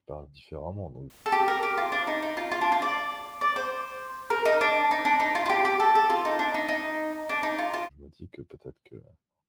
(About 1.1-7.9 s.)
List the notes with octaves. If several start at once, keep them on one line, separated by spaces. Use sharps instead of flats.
A4
G4
A#4
G4
F4
D4
D#4
D#4
F4
F4
D4
F4
D5
D5
C5
A#4
D#4
D4
D#4
D4
D#4
F4
F4
G4
G4
A4
A4
F4
D#4
D4
D#4
D#4
D4
D#4
F4
F4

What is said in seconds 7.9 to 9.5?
je me dis que peut-être que.